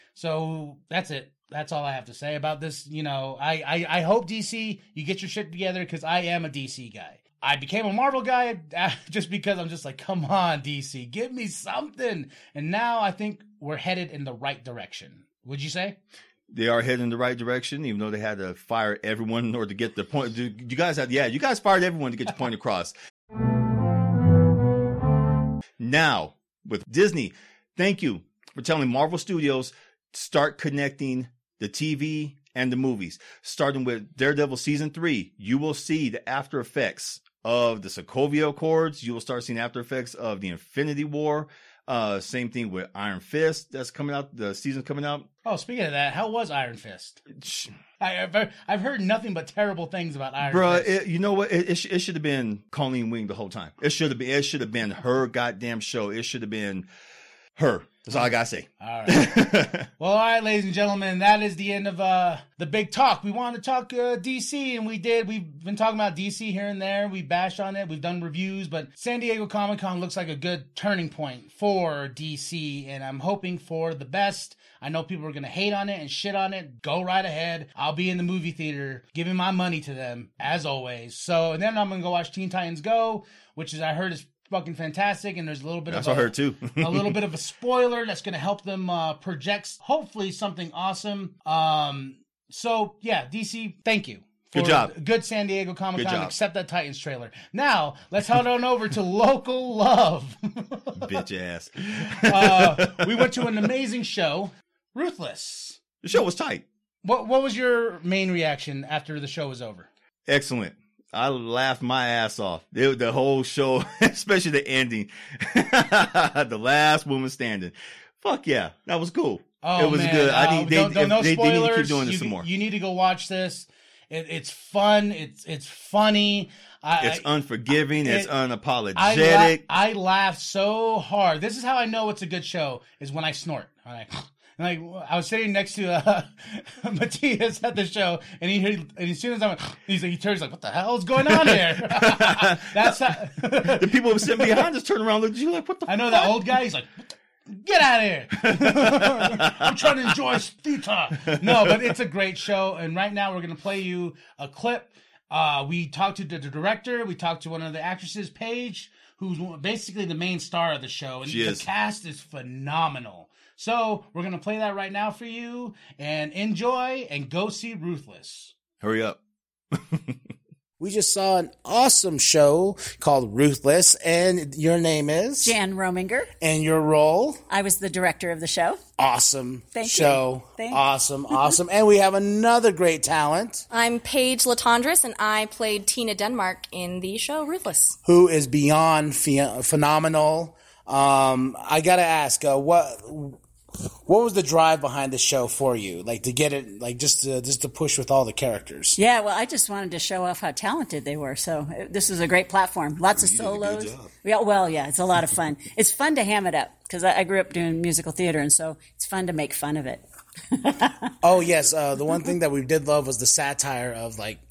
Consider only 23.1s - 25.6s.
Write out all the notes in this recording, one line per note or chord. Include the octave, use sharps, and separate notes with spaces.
C2 B2 A3
A2 F3 C4
G2 E3 B3
C2 B2 B3
D2 D3 A3 C4